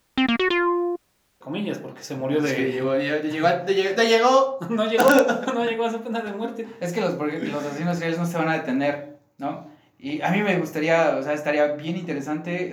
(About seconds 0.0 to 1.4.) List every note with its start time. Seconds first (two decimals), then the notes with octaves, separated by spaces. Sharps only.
0.18 C4
0.28 A#3
0.39 F#4
0.50 F4